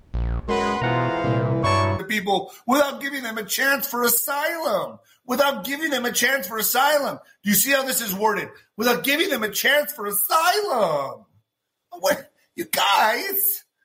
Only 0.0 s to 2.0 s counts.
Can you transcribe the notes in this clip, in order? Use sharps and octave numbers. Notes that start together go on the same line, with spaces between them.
A#1
F#2 G#3 B4 F#5 C6
B2 E3 G#3 F4 C5 F5 F#5 A#5
C2 A#2
G2 F#3 E4 D5 A5 C#6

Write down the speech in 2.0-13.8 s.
of people without giving them a chance for asylum. Without giving them a chance for asylum. Do you see how this is worded? Without giving them a chance for asylum. Oh, what? You guys,